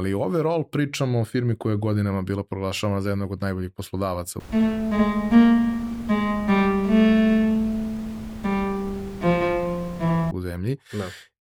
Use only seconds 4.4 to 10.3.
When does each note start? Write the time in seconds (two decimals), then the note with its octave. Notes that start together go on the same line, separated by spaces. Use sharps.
4.53 A3
4.92 G#3
5.31 A#3
6.09 G#3
6.48 G3
6.87 A3
8.44 G3
9.22 F3
10.00 E3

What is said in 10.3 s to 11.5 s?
u zemlji. Da.